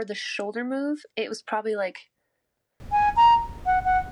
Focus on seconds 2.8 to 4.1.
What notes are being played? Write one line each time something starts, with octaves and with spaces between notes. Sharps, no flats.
G#5
A#5
F#5
F#5